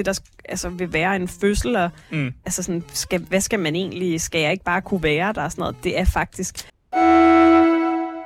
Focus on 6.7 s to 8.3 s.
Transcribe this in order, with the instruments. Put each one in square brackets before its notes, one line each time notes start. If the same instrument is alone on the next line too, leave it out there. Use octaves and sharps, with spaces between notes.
[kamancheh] E4 F#5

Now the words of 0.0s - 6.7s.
at der altså, vil være en fødsel, og Mm. altså sådan, skal, hvad skal man egentlig, skal jeg ikke bare kunne være der og sådan noget? Det er faktisk,